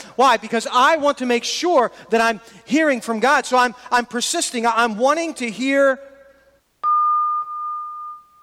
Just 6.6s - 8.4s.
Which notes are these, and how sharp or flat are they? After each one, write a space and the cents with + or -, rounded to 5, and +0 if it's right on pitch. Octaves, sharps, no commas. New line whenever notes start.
D#6 -45
D#6 -45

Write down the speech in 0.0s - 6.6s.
Why? Because I want to make sure that I'm hearing from God. So I'm, I'm persisting. I'm wanting to hear